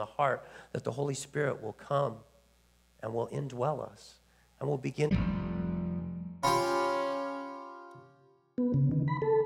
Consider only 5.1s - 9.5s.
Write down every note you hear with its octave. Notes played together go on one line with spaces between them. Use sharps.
F1 F2 F3 G3
C#4 F4 G4 B5
B3
C#3
D#3
B5
A4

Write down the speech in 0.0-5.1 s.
the heart, that the Holy Spirit will come and will indwell us and will begin